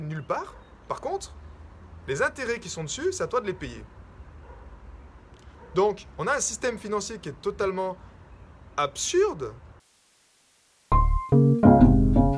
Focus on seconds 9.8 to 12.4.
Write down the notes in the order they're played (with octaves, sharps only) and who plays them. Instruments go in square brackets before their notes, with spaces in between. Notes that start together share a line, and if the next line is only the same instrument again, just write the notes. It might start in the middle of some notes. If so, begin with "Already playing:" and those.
[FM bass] D1 [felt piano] C6
[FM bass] C#3 [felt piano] A#3
[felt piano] C#2 C#3 F5 [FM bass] G#3
[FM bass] F1 [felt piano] G#2 C3
[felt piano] C#3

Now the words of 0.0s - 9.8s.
de nulle part. Par contre, les intérêts qui sont dessus, c'est à toi de les payer. Donc, on a un système financier qui est totalement absurde,